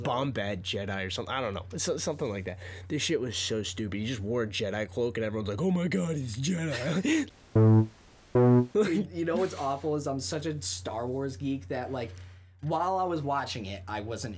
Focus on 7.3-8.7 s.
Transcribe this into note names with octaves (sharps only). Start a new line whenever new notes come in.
A2
B2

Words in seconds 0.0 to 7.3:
Bombad Jedi or something. I don't know. So, something like that. This shit was so stupid. He just wore a Jedi cloak and everyone's like, "Oh my god, he's Jedi."